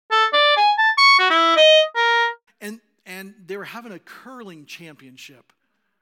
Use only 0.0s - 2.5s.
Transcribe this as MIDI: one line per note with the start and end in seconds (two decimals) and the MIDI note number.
0.11 0.25 69
0.33 0.55 74
0.57 0.72 80
0.78 0.91 81
0.98 1.15 85
1.19 1.29 66
1.30 1.56 64
1.57 1.82 75
1.96 2.27 70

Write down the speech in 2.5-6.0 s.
and, and they were having a curling championship.